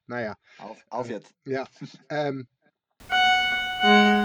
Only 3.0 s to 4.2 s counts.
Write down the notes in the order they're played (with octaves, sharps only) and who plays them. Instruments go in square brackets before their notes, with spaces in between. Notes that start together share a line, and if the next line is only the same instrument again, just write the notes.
[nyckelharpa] F#5
G#3 F#5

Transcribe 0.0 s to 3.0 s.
Naja. Auf, auf jetzt. Ja. Ähm,